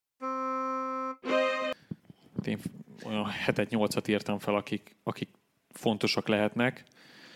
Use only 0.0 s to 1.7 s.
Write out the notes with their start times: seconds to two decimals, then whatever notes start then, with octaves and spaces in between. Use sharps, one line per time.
0.21 C4
1.25 C4 C5 D#5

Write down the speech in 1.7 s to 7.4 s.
én olyan hetet, nyolcat írtam fel, akik, akik fontosak lehetnek.